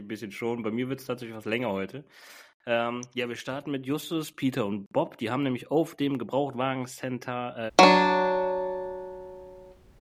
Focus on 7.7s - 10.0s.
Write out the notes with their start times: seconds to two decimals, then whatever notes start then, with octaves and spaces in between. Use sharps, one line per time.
7.79 F#3 D4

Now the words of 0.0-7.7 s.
ein bisschen schonen. Bei mir wird es tatsächlich was länger heute. Ähm, ja, wir starten mit Justus, Peter und Bob. Die haben nämlich auf dem Gebrauchtwagen-Center